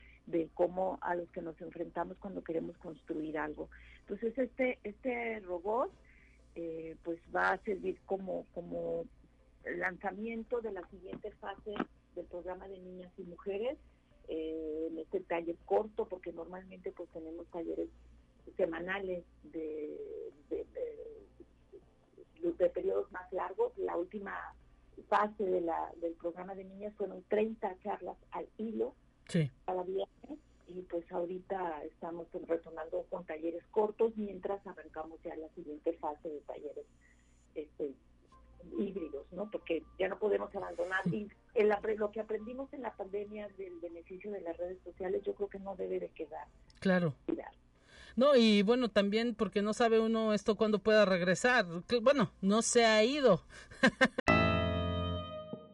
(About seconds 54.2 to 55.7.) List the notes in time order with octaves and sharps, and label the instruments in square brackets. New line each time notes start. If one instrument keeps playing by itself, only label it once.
[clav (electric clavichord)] A1 [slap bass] F2 [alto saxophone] D#5 [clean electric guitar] E5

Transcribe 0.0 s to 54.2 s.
de cómo a los que nos enfrentamos cuando queremos construir algo. Entonces este este robot eh, pues va a servir como como lanzamiento de la siguiente fase del programa de niñas y mujeres eh, en este taller corto porque normalmente pues tenemos talleres semanales de, periodos más largos la última fase de la, del programa de niñas fueron 30 charlas al hilo sí. cada viernes y pues ahorita estamos retomando con talleres cortos mientras arrancamos ya la siguiente fase de talleres este, híbridos, ¿no? Porque ya no podemos abandonar y el, lo que aprendimos en la pandemia del beneficio de las redes sociales yo creo que no debe de quedar. Claro. No, y bueno, también porque no sabe uno esto cuándo pueda regresar. Bueno, no se ha ido.